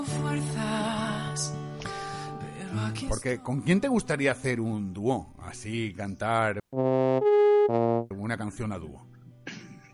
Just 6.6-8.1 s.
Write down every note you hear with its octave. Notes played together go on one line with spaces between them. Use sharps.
C3
G#4
A#2